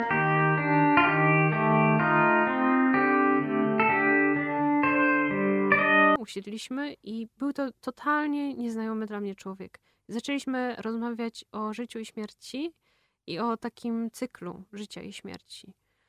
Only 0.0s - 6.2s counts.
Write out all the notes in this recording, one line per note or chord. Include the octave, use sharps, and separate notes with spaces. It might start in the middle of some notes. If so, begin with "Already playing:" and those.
Already playing: A#3
D#3 G4
D4
F4
D#3 G4
A3 G4
D#4 F4
C4
D3 G4
A3
A4
D3 G4
D4
D3 C5
G3
D5
D4 D#5